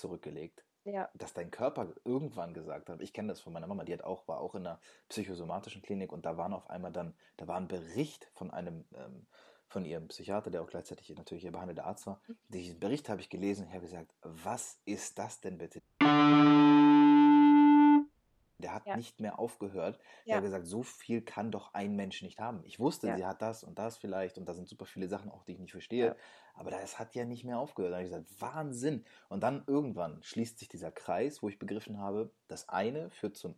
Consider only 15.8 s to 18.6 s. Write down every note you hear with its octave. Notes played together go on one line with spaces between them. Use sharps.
D4 F#5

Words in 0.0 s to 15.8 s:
zurückgelegt, ja, dass dein Körper irgendwann gesagt hat, ich kenne das von meiner Mama, die hat auch, war auch in einer psychosomatischen Klinik und da waren auf einmal dann, da war ein Bericht von einem, ähm, von ihrem Psychiater, der auch gleichzeitig natürlich ihr behandelter Arzt war. Diesen Bericht habe ich gelesen und ich habe gesagt, was ist das denn bitte?